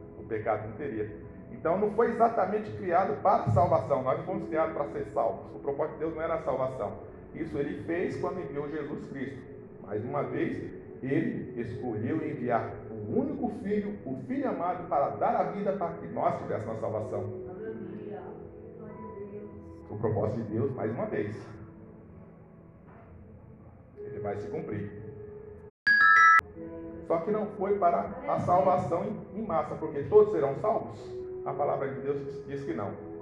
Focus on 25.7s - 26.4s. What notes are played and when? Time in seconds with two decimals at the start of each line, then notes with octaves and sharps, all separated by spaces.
25.87 G#6
26.01 E6 A6
26.16 E6 B6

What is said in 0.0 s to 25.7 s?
o pecado não teria. Então não foi exatamente criado para salvação. Nós não fomos criados para ser salvos. O propósito de Deus não era a salvação. Isso ele fez quando enviou Jesus Cristo. Mais uma vez, ele escolheu enviar o único filho, o filho amado, para dar a vida para que nós tivéssemos a salvação. O propósito de Deus, mais uma vez, ele vai se cumprir.